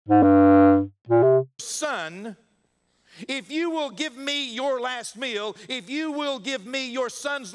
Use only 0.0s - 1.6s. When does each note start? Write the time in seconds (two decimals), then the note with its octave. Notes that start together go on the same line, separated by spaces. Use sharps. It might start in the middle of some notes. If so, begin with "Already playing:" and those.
0.08 G#2
0.22 G2
1.09 A#2
1.23 C3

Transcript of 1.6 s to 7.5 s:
son, if you will give me your last meal, if you will give me your son's